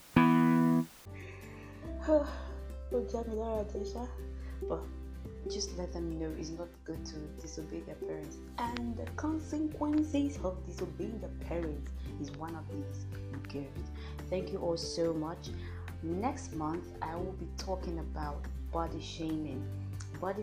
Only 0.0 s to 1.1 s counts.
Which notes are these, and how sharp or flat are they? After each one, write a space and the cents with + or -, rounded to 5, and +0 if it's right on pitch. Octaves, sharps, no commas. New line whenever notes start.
E3 +0 B3 +0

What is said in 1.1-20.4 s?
oh. But just let them know it's not good to disobey their parents. And the consequences of disobeying the parents is one of these gifts. Thank you all so much. Next month, I will be talking about body shaming. Body